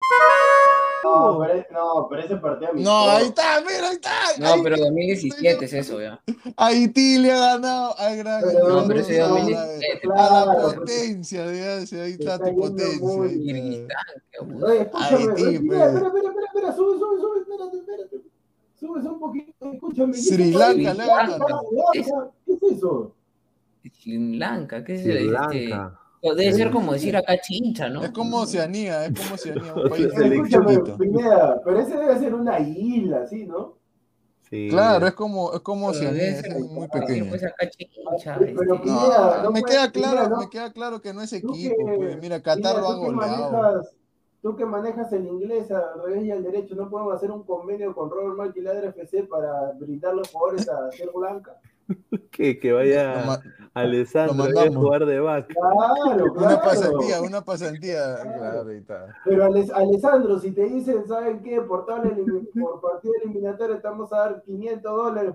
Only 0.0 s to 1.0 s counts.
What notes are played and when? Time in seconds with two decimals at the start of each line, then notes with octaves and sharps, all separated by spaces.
0.02 C6
0.11 B4
0.20 D#5
0.28 C#5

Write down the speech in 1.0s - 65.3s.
No, pero, no, pero ese partido. No, ahí está, mira, ahí está. No, pero 2017 es eso, ya. Haití le ha ganado al gran. Pero, no, pero ese 2017. A la potencia, digamos, ahí está tu potencia. Haití, espera, espera, espera, espera, sube, sube, sube, espérate, espérate. Subes un poquito, escúchame. Sri Lanka, ¿Qué es eso? Sri Lanka, ¿qué es. Debe ser como decir acá chincha, ¿no? Es como Oceanía, es como Oceanía, un país pero ese debe ser una isla, ¿sí, no? Sí. Claro, es como, es como Oceanía, es muy pequeño. Pues acá chincha, pero, este. no, me queda claro, me queda claro que no es equipo, pues. Mira, Qatar lo ha goleado tú que manejas el inglés al revés y al derecho, ¿no podemos hacer un convenio con Robert Marquiladre FC para brindar los jugadores a Ser Blanca? que, que vaya Alessandro a jugar de back. Claro, Una pasantía, una pasantía. Pero Alessandro, si te dicen, ¿saben qué? Por, por partido eliminatorio estamos a dar 500 dólares